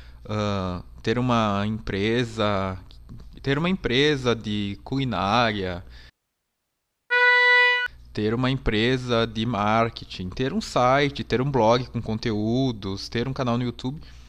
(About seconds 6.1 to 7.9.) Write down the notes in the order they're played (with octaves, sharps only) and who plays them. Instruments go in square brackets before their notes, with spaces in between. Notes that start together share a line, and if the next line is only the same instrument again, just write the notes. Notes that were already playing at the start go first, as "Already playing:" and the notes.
[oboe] B4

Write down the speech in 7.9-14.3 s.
ter uma empresa de marketing, ter um site, ter um blog com conteúdos, ter um canal no YouTube.